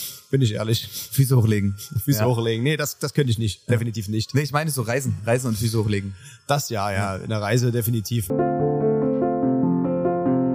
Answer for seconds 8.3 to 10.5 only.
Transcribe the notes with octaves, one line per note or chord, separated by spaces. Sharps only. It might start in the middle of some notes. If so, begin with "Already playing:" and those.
Already playing: D3 A3 C4
F4
D3
A3
C4
F4
C3
F3
C4
F4
C3